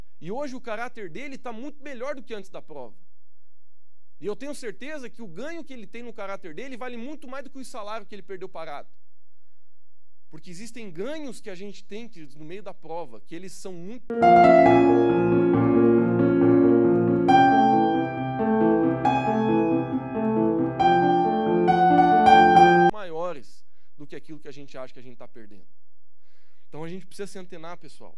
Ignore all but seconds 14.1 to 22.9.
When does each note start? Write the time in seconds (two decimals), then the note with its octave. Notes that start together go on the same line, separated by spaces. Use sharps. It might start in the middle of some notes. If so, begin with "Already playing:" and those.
Already playing: A#3
14.21 F3 F5
14.36 F5
14.43 C#4 E5
14.65 A#2 G#5
14.88 A#3
15.09 F3
15.32 C#4
15.54 A#2
15.75 A#3
15.98 F3
16.19 C#4
16.41 A#2
16.63 A#3
16.85 F3
17.08 C#4
17.28 C3 G5
17.51 A3
17.73 E3
17.94 C3
18.17 C3
18.39 A3
18.61 E3
18.83 C3
19.04 C3 G#5
19.26 A3
19.49 E3
19.71 C3
19.92 C3
20.15 A3
20.36 E3
20.59 C3
20.80 F3 G5
21.02 D4
21.25 A3
21.46 F3
21.68 F3 F#5
21.90 D4
21.98 F#5
22.12 A3
22.26 G5
22.33 F3
22.55 F3 G5